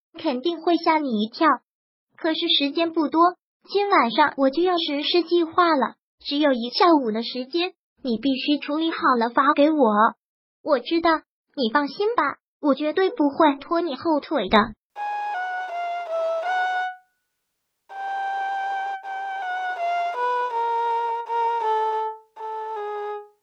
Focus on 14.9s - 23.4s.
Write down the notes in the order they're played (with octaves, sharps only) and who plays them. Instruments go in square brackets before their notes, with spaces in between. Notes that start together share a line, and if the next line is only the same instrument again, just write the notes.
[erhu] G#5
F#5
F5
E5
F#5
G5
G5
F#5
F5
B4
A#4
A#4
A4
A4
G#4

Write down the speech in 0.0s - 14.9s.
肯定会吓你一跳。可是时间不多，今晚上我就要实施计划了，只有一下午的时间。”你必须处理好了发给我，我知道，你放心吧，我绝对不会拖你后腿的。